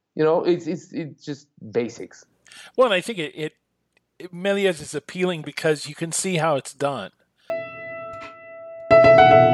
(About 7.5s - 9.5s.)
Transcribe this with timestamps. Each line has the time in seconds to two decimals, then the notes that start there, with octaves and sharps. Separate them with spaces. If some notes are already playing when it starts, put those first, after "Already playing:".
Already playing: E5
8.91 E5
9.04 E5
9.18 F#5
9.31 E5